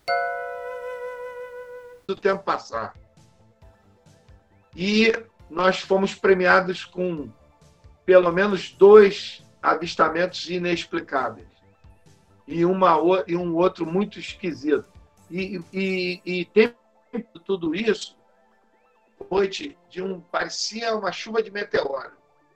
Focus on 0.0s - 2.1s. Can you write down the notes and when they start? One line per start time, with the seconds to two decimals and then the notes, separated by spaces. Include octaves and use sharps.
0.08 B4 C#5 F5 E6 F#6